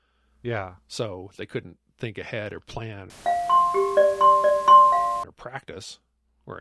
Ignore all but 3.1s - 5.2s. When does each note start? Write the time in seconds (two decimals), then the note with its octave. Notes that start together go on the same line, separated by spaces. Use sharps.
3.26 F5
3.50 C6
3.74 G4
3.97 D5
4.21 C6
4.44 D5
4.68 C6
4.92 F5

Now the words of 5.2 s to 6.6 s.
or practice or